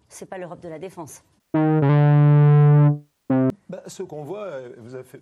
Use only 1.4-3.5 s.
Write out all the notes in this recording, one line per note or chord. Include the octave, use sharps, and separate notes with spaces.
D#3
C#3
D3
C3